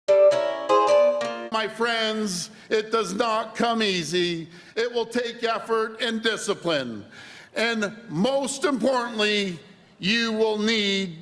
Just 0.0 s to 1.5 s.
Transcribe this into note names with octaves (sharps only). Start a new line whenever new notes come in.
G3 D4 A4
C#4 E4 A#4 C#5
E4 G#4 C5
B3 D5 G#5 A5
A#3 F4